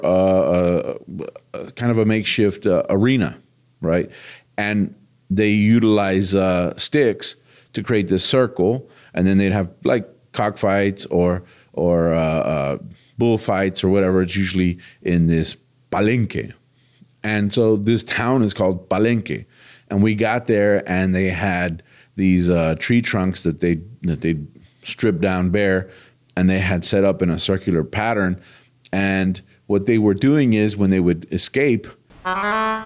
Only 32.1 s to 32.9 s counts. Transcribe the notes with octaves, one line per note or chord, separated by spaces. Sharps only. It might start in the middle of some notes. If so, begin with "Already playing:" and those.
F#3
G3
G#3
A3